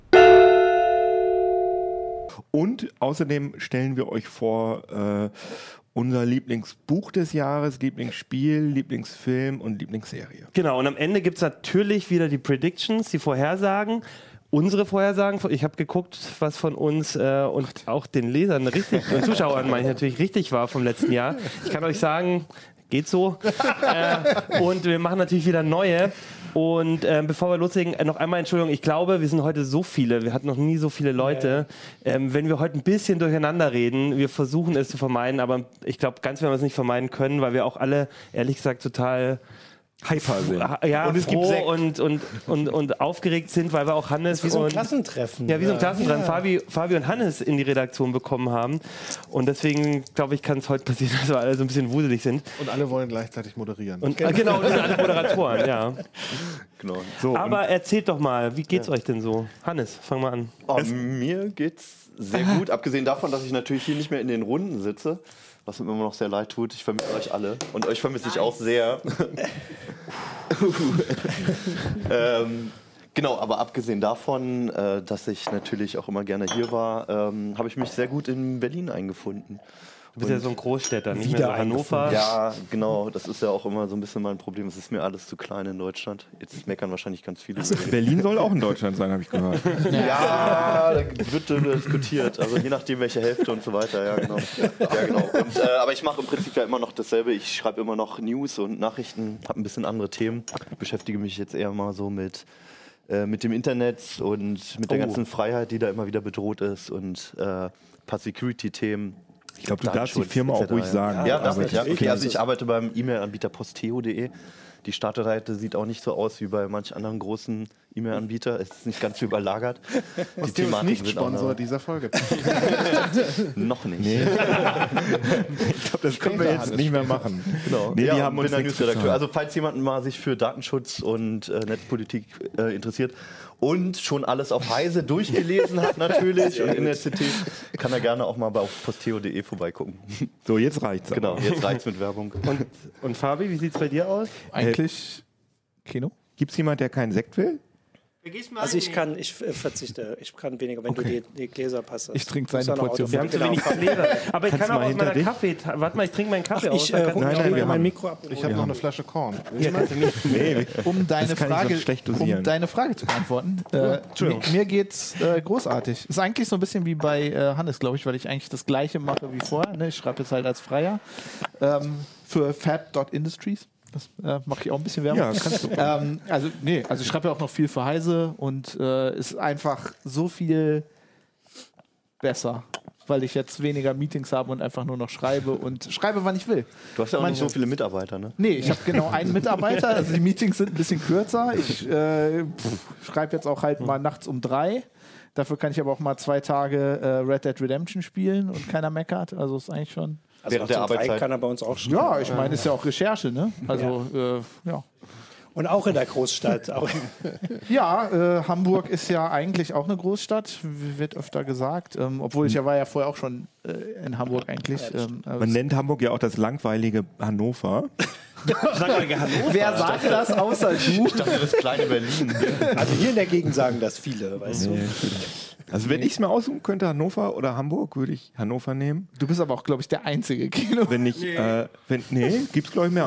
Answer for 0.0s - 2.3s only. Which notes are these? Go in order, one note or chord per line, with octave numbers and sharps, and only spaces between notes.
F#4 A4 E5 F5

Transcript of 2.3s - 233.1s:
Und außerdem stellen wir euch vor, äh, unser Lieblingsbuch des Jahres, Lieblingsspiel, Lieblingsfilm und Lieblingsserie. Genau, und am Ende gibt es natürlich wieder die Predictions, die Vorhersagen. Unsere Vorhersagen, ich habe geguckt, was von uns äh, und auch den Lesern richtig, und Zuschauern meine ich natürlich richtig war vom letzten Jahr. Ich kann euch sagen, geht so. äh, und wir machen natürlich wieder neue. Und ähm, bevor wir loslegen, äh, noch einmal Entschuldigung, ich glaube, wir sind heute so viele, wir hatten noch nie so viele Leute. Ähm, wenn wir heute ein bisschen durcheinander reden, wir versuchen es zu vermeiden, aber ich glaube, ganz werden wir es nicht vermeiden können, weil wir auch alle, ehrlich gesagt, total Hyper sind. ja, Und es gibt Sekt. und, und, und, und aufgeregt sind, weil wir auch Hannes Wie so ein und Klassentreffen. ja, wie so ein Klassentreffen Ja. Fabi, Fabi und Hannes in die Redaktion bekommen haben. Und deswegen, glaube ich, kann es heute passieren, dass wir alle so ein bisschen wuselig sind. Und alle wollen gleichzeitig moderieren. Und genau, genau das sind alle Moderatoren, ja. Genau. so, Aber erzählt doch mal, wie geht's euch denn so? Hannes, fang mal an. Oh, mir geht's sehr gut, abgesehen davon, dass ich natürlich hier nicht mehr in den Runden sitze, was mir immer noch sehr leid tut. Ich vermisse euch alle und euch vermisse ich auch sehr. ähm, genau, aber abgesehen davon, äh, dass ich natürlich auch immer gerne hier war, ähm, habe ich mich sehr gut in Berlin eingefunden. Du bist ja so ein Großstädter, nicht Wieder mehr so Hannover. Ja, genau, das ist ja auch immer so ein bisschen mein Problem. Es ist mir alles zu klein in Deutschland. Jetzt meckern wahrscheinlich ganz viele. mich. Berlin soll auch in Deutschland sein, habe ich gehört. Ja, da wird darüber diskutiert. Also je nachdem, welche Hälfte und so weiter. Ja, genau. Ja, genau. Und, äh, aber ich mache im Prinzip ja immer noch dasselbe. Ich schreibe immer noch News und Nachrichten, habe ein bisschen andere Themen. Beschäftige mich jetzt eher mal so mit, äh, mit dem Internet und mit der Oh. ganzen Freiheit, die da immer wieder bedroht ist und äh, ein paar Security-Themen. Ich glaube, du darfst die Firma auch ruhig sagen. Ja, darf Aber ich, ja. Okay, also ich arbeite beim E-Mail-Anbieter posteo.de. Die Startseite sieht auch nicht so aus wie bei manch anderen großen E-Mail-Anbieter. Es ist nicht ganz so überlagert. Die Theo ist Thematiken nicht Sponsor noch- dieser Folge. Noch nicht. ich glaube, das können wir jetzt nicht mehr machen. Genau. Nee, ja, die haben bin uns Newsredakteur. Also falls jemand mal sich für Datenschutz und äh, Netzpolitik äh, interessiert und schon alles auf Heise durchgelesen hat natürlich und in der CT, kann er gerne auch mal bei auf posteo.de vorbeigucken. So, jetzt reicht's. genau, aber. jetzt reicht's mit Werbung. Und, und Fabi, wie sieht's bei dir aus? Eigentlich Kino. Gibt's jemand, der keinen Sekt will? Also ich kann, ich äh, verzichte, ich kann weniger, wenn du die, die Gläser passt. Ich trinke seine ja Portion. Wir haben zu fahren. wenig Genau. Gläser. Aber ich Kannst kann auch mal aus meiner dich? Kaffee... Warte mal, ich trinke meinen Kaffee aus. Ich äh, Nein, nein, wir mein Mikro ab. Ich habe noch eine Flasche Korn. Nicht. Nee, Um deine, Frage, um deine Frage zu beantworten. Äh, mir, mir geht's äh, großartig. Ist eigentlich so ein bisschen wie bei äh, Hannes, glaube ich, weil ich eigentlich das gleiche mache wie vorher. Ne? Ich schreibe jetzt halt als Freier ähm, für fab.industries. Das äh, mache ich auch ein bisschen Werbung. Ja, kannst du. ähm, also, nee, also ich schreibe ja auch noch viel für Heise und äh, ist einfach so viel besser, weil ich jetzt weniger Meetings habe und einfach nur noch schreibe und schreibe, wann ich will. Du hast ja auch Manche- nicht so viele Mitarbeiter, ne? Nee, ich habe genau einen Mitarbeiter. Also die Meetings sind ein bisschen kürzer. Ich äh, schreibe jetzt auch halt mal nachts um drei. Dafür kann ich aber auch mal zwei Tage äh, Red Dead Redemption spielen und keiner meckert. Also ist eigentlich schon. Also Während der Arbeitszeit. kann er bei uns auch schreiben. Ja, ich meine, ist ja auch Recherche, ne? Also äh, ja. Und auch in der Großstadt. Ja, äh, Hamburg ist ja eigentlich auch eine Großstadt, wird öfter gesagt. Ähm, obwohl ich ja war ja vorher auch schon äh, in Hamburg eigentlich. Ähm, Man nennt Hamburg ja auch das langweilige Hannover. wer sagt das außer du? Ich dachte, das kleine Berlin. also hier in der Gegend sagen das viele, weißt du. Also wenn ich es mir aussuchen könnte, Hannover oder Hamburg, würde ich Hannover nehmen. Du bist aber auch, glaube ich, der einzige Kino. Wenn ich, nee, äh, wenn, nee gibt's glaube ich mehr.